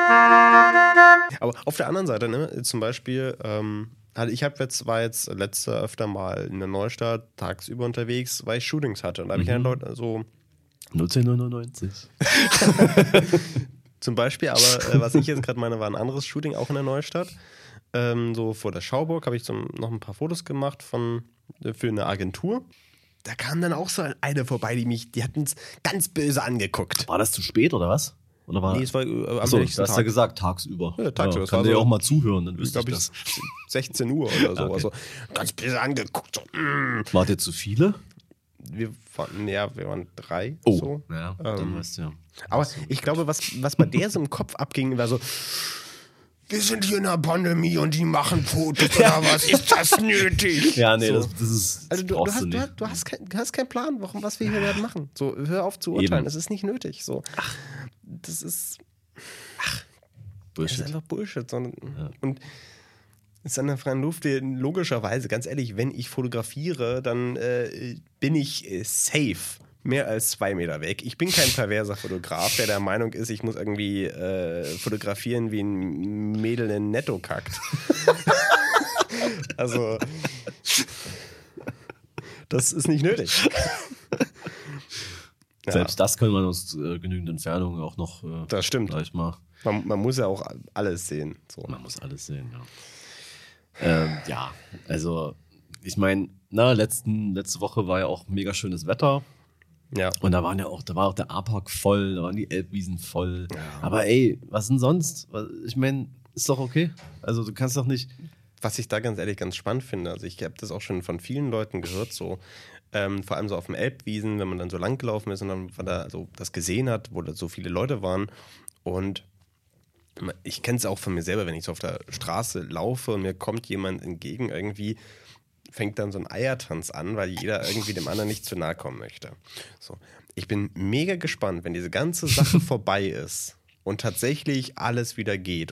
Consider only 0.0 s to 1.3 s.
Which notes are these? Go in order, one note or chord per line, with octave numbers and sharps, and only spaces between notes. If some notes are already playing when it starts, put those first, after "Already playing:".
Already playing: F4
A#3
F4
F4
F4
F4